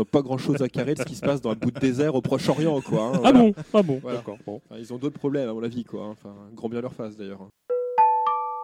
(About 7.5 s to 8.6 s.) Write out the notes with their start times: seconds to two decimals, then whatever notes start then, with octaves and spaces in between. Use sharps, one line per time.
7.70 B4
7.98 A5
8.27 D6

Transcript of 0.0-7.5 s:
pas grand-chose à carrer de ce qui se passe dans un bout de désert au Proche-Orient. quoi. Hein, ah bon? Ah bon, ils ont d'autres problèmes, à mon avis. Quoi, hein. enfin, grand bien leur face, d'ailleurs.